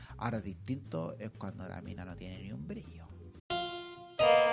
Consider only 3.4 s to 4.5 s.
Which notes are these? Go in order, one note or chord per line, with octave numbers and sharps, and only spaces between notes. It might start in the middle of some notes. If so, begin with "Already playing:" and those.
F4
A#3 B3 D#5 A#5